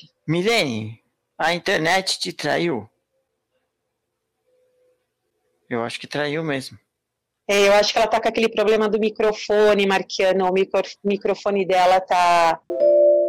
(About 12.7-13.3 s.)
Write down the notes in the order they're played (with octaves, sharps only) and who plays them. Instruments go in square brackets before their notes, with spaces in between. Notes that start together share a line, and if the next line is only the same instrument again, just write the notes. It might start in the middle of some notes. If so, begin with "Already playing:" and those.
Already playing: [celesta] F4 C5 E5
[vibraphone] D5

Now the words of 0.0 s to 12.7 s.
Milene, a internet te traiu? Eu acho que traiu mesmo. É, eu acho que ela tá com aquele problema do microfone, Marquiano. O micro, microfone dela tá.